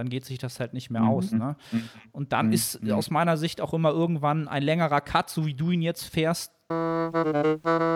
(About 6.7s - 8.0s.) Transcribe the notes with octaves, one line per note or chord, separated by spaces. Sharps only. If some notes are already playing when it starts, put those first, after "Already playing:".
Already playing: E3
E3
D#3
D3
D#3
E3
E3